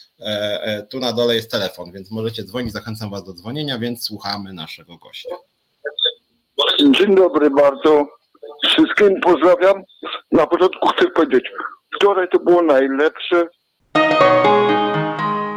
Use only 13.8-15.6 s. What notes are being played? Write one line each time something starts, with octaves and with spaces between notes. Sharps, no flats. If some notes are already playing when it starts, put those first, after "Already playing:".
D#4 D#5
D#5
B2 C#5
G#3 G#4
D#4
D#3
G#3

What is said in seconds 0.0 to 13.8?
e, tu na dole jest telefon, więc możecie dzwonić, zachęcam Was do dzwonienia, więc słuchamy naszego gościa. Dzień dobry bardzo. Wszystkim pozdrawiam. Na początku chcę powiedzieć, wczoraj to było najlepsze,